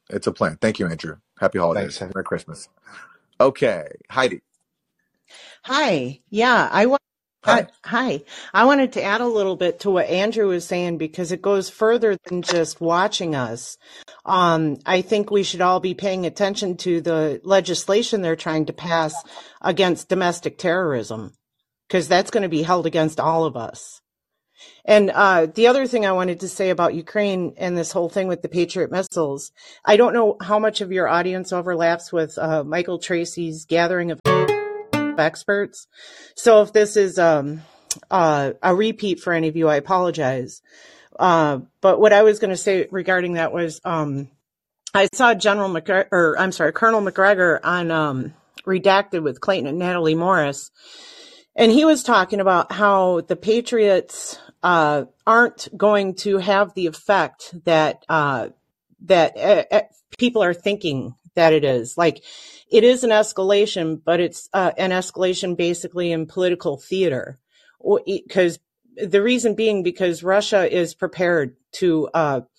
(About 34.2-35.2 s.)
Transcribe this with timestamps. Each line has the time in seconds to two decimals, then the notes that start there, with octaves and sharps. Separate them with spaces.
34.26 D3 F#3
34.48 G#4
34.93 D4